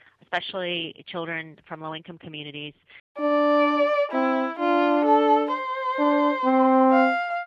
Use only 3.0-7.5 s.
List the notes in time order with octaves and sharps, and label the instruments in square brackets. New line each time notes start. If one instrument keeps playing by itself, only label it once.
[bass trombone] D4 [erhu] D5
[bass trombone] C4 [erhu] E4
[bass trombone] D4 [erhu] F4
[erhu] A4
C5
[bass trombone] D4
C4
[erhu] F5